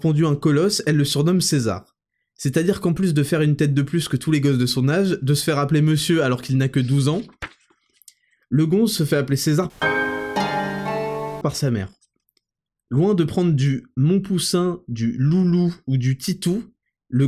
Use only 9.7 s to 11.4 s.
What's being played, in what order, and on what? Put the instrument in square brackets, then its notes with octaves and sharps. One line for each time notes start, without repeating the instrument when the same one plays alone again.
[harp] D#3 G#4 C6 [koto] C4 D#4 [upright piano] G6 C#7
[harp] D3 G3 [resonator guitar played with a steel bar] D5 D#5 G#5 [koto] F5 A#5
[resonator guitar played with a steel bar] A3 A5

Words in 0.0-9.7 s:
pondu un colosse, elle le surnomme César. C'est-à-dire qu'en plus de faire une tête de plus que tous les gosses de son âge, de se faire appeler monsieur alors qu'il n'a que 12 ans, le gonze se fait appeler César